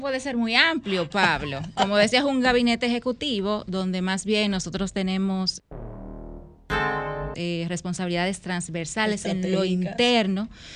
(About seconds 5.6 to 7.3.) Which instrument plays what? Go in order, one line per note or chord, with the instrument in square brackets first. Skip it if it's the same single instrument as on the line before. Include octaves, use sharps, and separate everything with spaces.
[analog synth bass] D#1
[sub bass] G#1 [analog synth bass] D3 [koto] G#3 C4 A4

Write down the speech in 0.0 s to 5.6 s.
puede ser muy amplio, Pablo. Como decías, un gabinete ejecutivo donde más bien nosotros tenemos